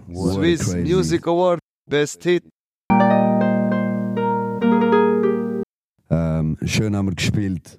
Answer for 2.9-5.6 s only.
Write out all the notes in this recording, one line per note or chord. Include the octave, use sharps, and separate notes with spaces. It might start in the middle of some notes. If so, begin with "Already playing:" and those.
Already playing: A#2 G3 A#3 G5
D5
D#5
C5
C5
A#4
A#2 G3 A#3 A#4
G#4
A#4
G#4
G4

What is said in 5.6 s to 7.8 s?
Ähm, schön haben wir gespielt.